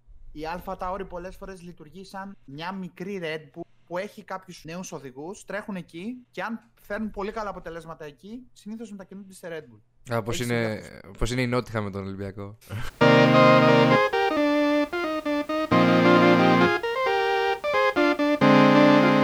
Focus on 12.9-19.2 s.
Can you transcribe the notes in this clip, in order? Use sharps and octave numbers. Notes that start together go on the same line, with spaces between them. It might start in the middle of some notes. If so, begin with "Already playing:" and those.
C3 D#3 A#3 A#4 D5
C5 D#5
D#5
A#4 D5
G#4 C5
G4 A#4
D#4
D4
F4
D#4
D4
D#4
A#2 F3 C4 D#4
D#4
D4 F4
D#4
D4 F4
D#4 G4
F4 G#4
A#4
C5
G4 A#4
D5
G#4 C5
D4 F4
D4
D3 G#3 C4
D4
F4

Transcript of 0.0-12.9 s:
η Alpha Tauri πολλές φορές λειτουργεί σαν μια μικρή Red Bull που έχει κάποιους νέους οδηγούς, τρέχουν εκεί και αν φέρνουν πολύ καλά αποτελέσματα εκεί, συνήθως μετακινούνται σε Red Bull. Α, πώς Έχεις είναι, συνδέσεις. πώς είναι η Νότιχα με τον Ολυμπιακό.